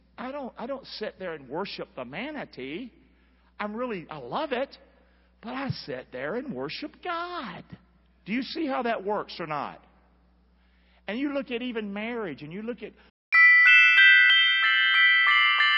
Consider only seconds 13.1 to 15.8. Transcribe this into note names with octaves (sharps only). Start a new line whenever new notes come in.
E6 B6 D7
F#6 C7 E7 G7
G6 B6 E7 G7
F#6 C7 E7 G7
E6 A6 C7 F#7
E6 B6 D7
D6 A6 C7 F#7
D6 A6 C7 F#7